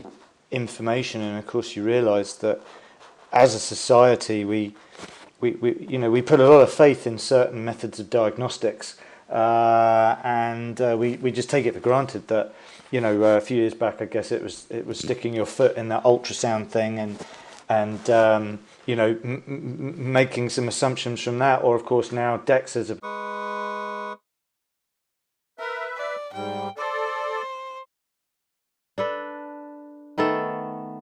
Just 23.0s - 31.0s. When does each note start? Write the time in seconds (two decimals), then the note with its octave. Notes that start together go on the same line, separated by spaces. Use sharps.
23.03 G#3 B4 C#6 D#6
25.59 A#4 B4 E5
25.97 D5
26.33 G#2 G3 G5
26.78 A4 C5 D5
28.98 D4 A4 B4
30.18 D#3 A3 B3 A4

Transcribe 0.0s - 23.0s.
information? And of course, you realise that as a society, we, we, we you know we put a lot of faith in certain methods of diagnostics, uh, and uh, we we just take it for granted that you know uh, a few years back, I guess it was it was sticking your foot in that ultrasound thing and and um, you know m- m- making some assumptions from that, or of course now DEXAs are